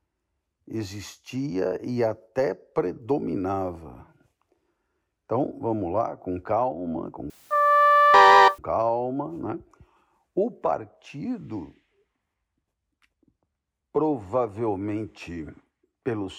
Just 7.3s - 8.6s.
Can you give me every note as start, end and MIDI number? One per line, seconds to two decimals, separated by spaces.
7.53 8.50 74
8.14 8.48 67
8.14 8.48 71
8.14 8.48 82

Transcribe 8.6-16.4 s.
calma, né? O partido, provavelmente pelos